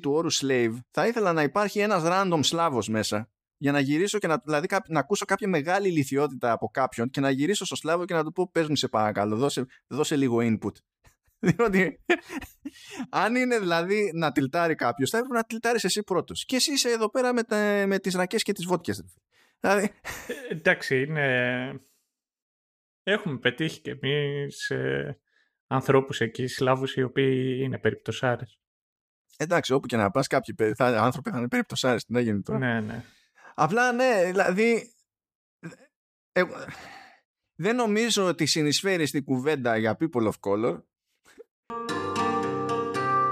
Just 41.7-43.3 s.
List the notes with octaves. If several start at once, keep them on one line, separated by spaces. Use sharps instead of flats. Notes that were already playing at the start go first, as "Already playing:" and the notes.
Already playing: A#3
G2 F4
G3 A#3
C3
A#3
C3 G4